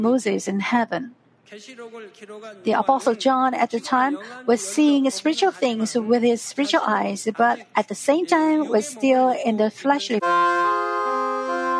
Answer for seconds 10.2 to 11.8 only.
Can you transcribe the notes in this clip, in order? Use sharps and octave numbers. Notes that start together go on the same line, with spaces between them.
F4 C5
G#4
C4
F4